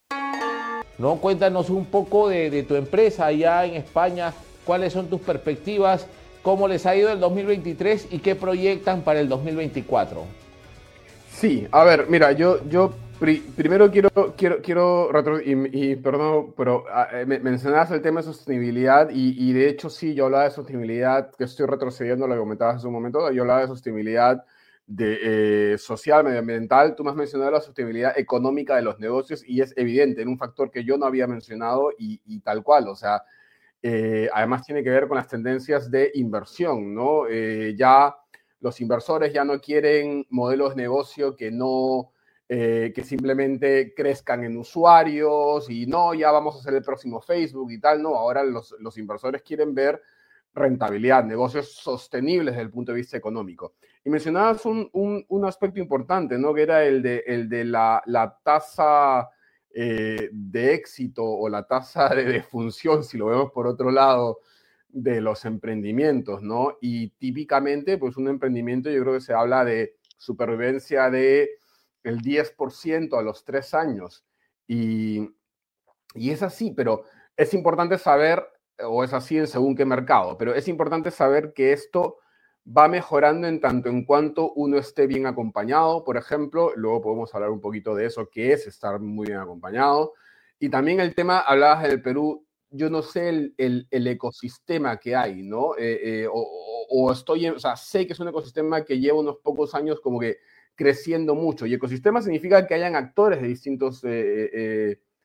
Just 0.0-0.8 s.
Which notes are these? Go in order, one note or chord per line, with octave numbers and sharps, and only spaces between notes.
C#4
A#5
A#3 A5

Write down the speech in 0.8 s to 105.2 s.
¿no? Cuéntanos un poco de, tu empresa allá en España, cuáles son tus perspectivas, cómo les ha ido el 2023 y qué proyectan para el 2024. Sí, a ver, mira, yo, yo primero quiero, quiero, quiero y, perdón, pero ah, eh, mencionabas el tema de sostenibilidad y, de hecho sí, yo hablaba de sostenibilidad, que estoy retrocediendo lo que comentabas hace un momento, yo hablaba de sostenibilidad de, eh, social, medioambiental, tú me has mencionado la sostenibilidad económica de los negocios y es evidente, en un factor que yo no había mencionado y, tal cual, o sea, eh, además tiene que ver con las tendencias de inversión, ¿no? ya los inversores ya no quieren modelos de negocio que no eh, que simplemente crezcan en usuarios y no, ya vamos a hacer el próximo Facebook y tal, no, ahora los, los inversores quieren ver rentabilidad, negocios sostenibles desde el punto de vista económico. Y mencionabas un, un, aspecto importante, ¿no? Que era el de, el de la, la tasa eh, de éxito o la tasa de defunción, si lo vemos por otro lado, de los emprendimientos, ¿no? Y típicamente, pues un emprendimiento yo creo que se habla de supervivencia de el 10% a los tres años. Y, y es así, pero es importante saber, o es así en según qué mercado, pero es importante saber que esto va mejorando en tanto en cuanto uno esté bien acompañado, por ejemplo, luego podemos hablar un poquito de eso, que es estar muy bien acompañado. Y también el tema, hablabas del Perú, yo no sé el, el, ecosistema que hay, ¿no? Eh, eh, o, o, estoy, o sea, sé que es un ecosistema que lleva unos pocos años como que creciendo mucho. Y ecosistema significa que hayan actores de distintos, eh, eh, eh,